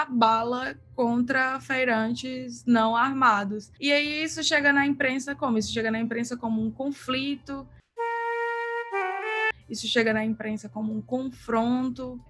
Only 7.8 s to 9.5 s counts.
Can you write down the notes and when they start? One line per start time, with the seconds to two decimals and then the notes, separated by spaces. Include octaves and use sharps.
7.97 A#4
8.91 G4
9.01 F#4
9.12 G4
9.23 A4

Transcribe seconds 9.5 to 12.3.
isso chega na imprensa como um confronto.